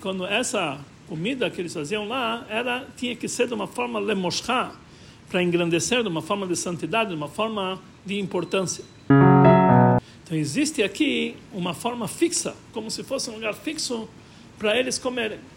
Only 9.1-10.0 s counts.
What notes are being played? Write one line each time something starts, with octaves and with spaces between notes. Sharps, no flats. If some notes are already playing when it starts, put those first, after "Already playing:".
Already playing: C#3
F#3
F#3 E5
B2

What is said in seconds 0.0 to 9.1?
quando essa comida que eles faziam lá era tinha que ser de uma forma lemoshá, para engrandecer, de uma forma de santidade, de uma forma de importância.